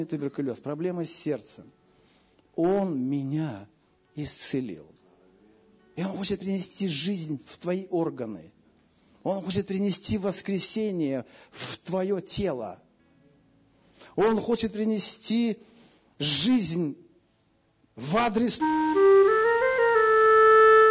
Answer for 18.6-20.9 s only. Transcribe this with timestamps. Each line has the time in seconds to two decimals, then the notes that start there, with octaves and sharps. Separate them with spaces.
18.61 D#4
18.95 G4
19.24 G4
19.28 A4
19.45 A#4
19.62 C5
19.78 A#4
19.95 A4